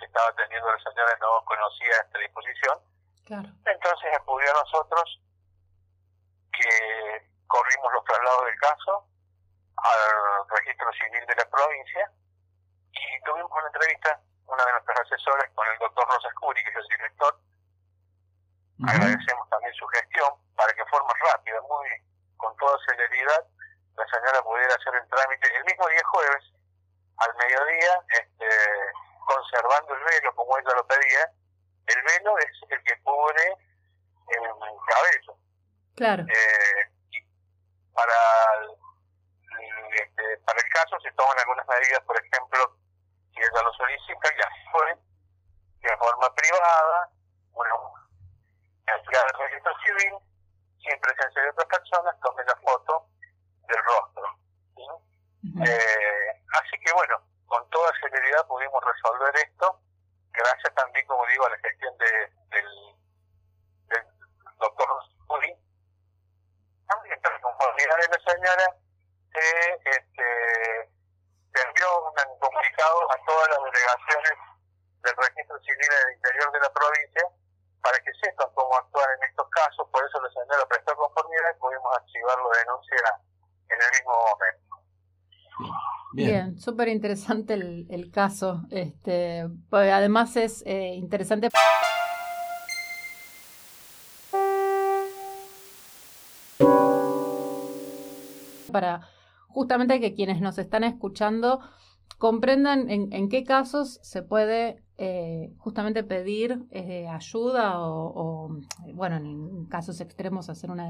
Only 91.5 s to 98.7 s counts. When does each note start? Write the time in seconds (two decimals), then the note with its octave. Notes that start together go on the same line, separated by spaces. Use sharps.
91.54 E5 G5 A5 B5 C#6 D#6
91.82 F5
92.69 C7
94.34 G4
96.60 C#4 D4 G4 B4 C#5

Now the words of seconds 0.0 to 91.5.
estaba atendiendo a la señora no conocía esta disposición. Entonces acudió a nosotros que corrimos los traslados del caso, al registro civil de la provincia y tuvimos una entrevista, una de nuestras asesoras, con el doctor Rosa Scuri, que es el director. Agradecemos también su gestión para que forma rápida, muy con toda celeridad, la señora pudiera hacer el trámite el mismo día jueves, al mediodía, este, conservando el velo como ella lo pedía. El velo es el que cubre el cabello. Claro. Eh, para este, para el caso se toman algunas medidas, por ejemplo, si ella lo solicita, ya fue, de forma privada, bueno, al registro civil, sin presencia de otras personas, tome la foto del rostro. eh, así que bueno, con toda celeridad pudimos resolver esto, gracias también, como digo, a la gestión de, del, del doctor Uri. También, por conformidad de la señora, eh, este, se envió un comunicado a todas las delegaciones del registro civil del interior de la provincia para que sepan cómo actuar en estos casos. Por eso la señora prestó conformidad y pudimos activar la denuncia en el mismo momento. Bien, súper interesante el, el, caso. Este, pues además es eh, interesante